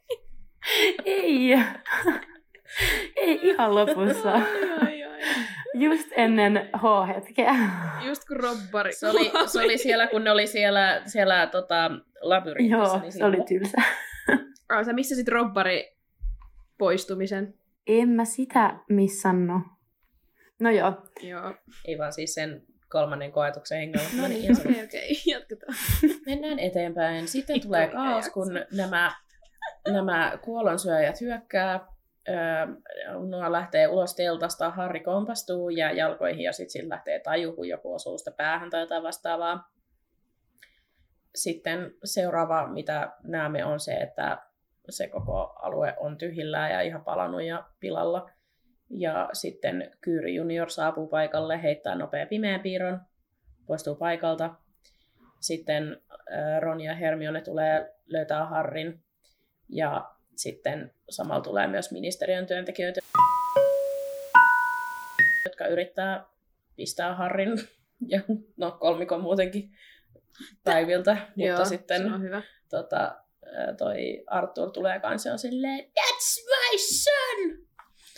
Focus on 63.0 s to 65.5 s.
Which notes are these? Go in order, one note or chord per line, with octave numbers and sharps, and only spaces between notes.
B5 D#6
C#5
A#5 B5 F#6
A#6